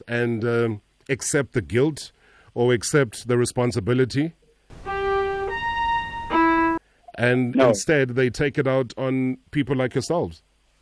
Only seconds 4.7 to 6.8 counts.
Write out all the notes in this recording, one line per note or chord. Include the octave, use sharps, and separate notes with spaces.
G4
A#5
E4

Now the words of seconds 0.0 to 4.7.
and um, accept the guilt or accept the responsibility,